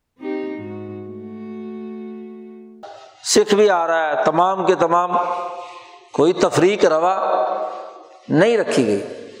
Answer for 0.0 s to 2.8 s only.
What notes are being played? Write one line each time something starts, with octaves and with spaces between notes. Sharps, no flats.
C4 D#4 G4
G#2 F#4
A3 F#4